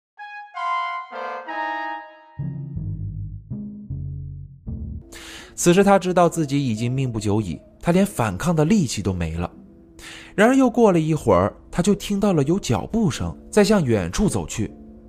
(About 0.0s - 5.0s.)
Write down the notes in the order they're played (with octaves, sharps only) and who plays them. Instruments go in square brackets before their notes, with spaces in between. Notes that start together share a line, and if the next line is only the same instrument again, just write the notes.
[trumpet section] G#5
F5 F#5 B5 C6
A3 B3 A#4 C5 D5 F5
D#4 E4 D#5 G#5 A#5
[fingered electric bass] C#3 E3 F3 C4
G#1 G2 D3 D#3
C3 G#3
F1 C#3
D#1 C2 F2 A3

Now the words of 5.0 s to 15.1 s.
此时他知道自己已经命不久矣，他连反抗的力气都没了。然而又过了一会儿，他就听到了有脚步声在向远处走去。